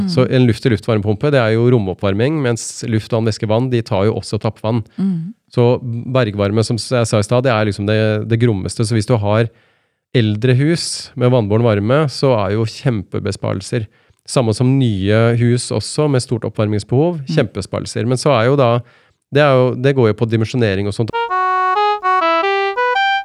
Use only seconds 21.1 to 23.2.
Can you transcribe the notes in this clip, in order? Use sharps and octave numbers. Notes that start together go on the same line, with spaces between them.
A#4
F#4
G#4
F#4
E4
G4
B4
G5